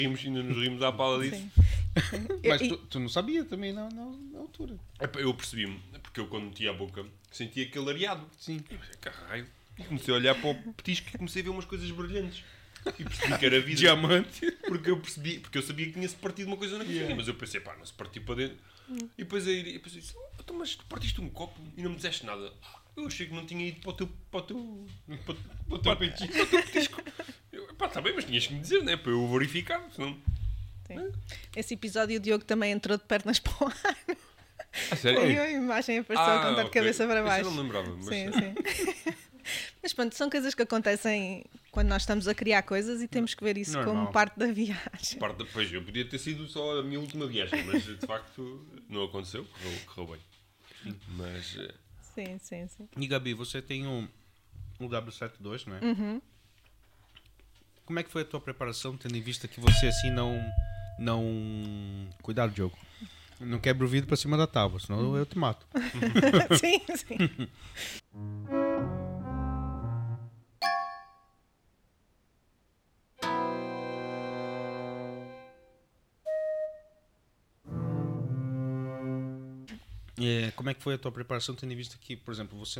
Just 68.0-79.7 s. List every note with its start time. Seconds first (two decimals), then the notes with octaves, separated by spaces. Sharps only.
68.14 G#2
68.48 C#4 E4
68.82 F#1 F#3
69.23 C#2 C4
69.78 A#2
70.62 F5 G5 C#6 G#6 A6
73.22 B2 F#3 B3 E4 C5 G5
76.26 D#5
77.67 E2 A#2 D3
78.24 C3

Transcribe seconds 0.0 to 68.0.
rimos, ainda nos rimos à pala disso. Sim. Mas tu, tu não sabia também na, na, na altura. Eu percebi-me, porque eu quando metia a boca sentia aquele areado. Sim. E comecei a olhar para o petisco e comecei a ver umas coisas brilhantes. E percebi que era vidro. Diamante. Porque eu percebi, porque eu sabia que tinha-se partido uma coisa na cozinha, mas eu pensei, pá, não se partiu para dentro. E depois aí eu pensei, "Oh, então, mas tu partiste um copo e não me disseste nada. Eu achei que não tinha ido para o teu. para o teu. para, para o teu petisco. Para o teu petisco. Eu, pá, está bem, mas tinhas que me dizer, né? Para eu verificar, senão. Sim. Esse episódio o Diogo também entrou de pernas para o ar. A sério? E a imagem apareceu Ah, a contar de ok. cabeça para Esse eu baixo. não lembrava, mas- Sim, sim. Mas pronto, são coisas que acontecem quando nós estamos a criar coisas e temos que ver isso Normal. como parte da viagem. Parte da- pois, eu podia ter sido só a minha última viagem, mas de facto não aconteceu, correu, correu bem. Mas. eh, Sim, sim, sim. E Gabi, você tem um, um W72, não é? Uhum. Como é que foi a tua preparação, tendo em vista que você assim não. não... Cuidado, Diogo. Não quebra o vidro para cima da tábua, senão eu te mato. sim, sim.